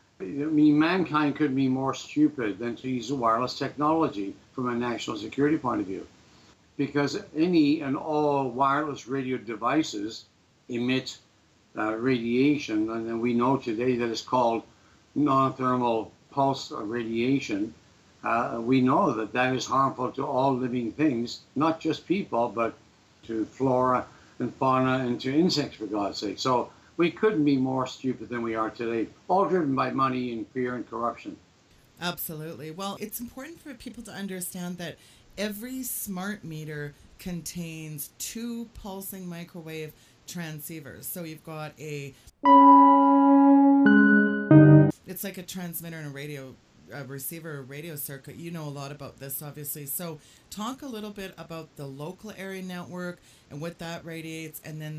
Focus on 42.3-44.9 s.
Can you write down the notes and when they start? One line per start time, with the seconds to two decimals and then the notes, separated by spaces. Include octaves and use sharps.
42.45 C#4 B5
43.85 G#3 F#6
44.51 G2 D3 D#4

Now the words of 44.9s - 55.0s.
it's like a transmitter and a radio a receiver radio circuit. You know a lot about this, obviously. So, talk a little bit about the local area network and what that radiates, and then